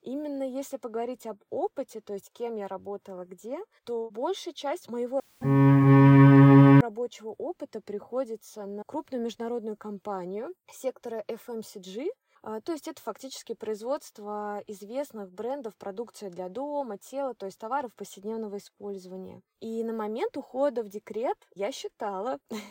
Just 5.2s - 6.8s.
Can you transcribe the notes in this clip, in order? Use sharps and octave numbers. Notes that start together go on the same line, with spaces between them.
C#3
C#3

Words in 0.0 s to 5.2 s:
Именно если поговорить об опыте, то есть кем я работала где, то большая часть моего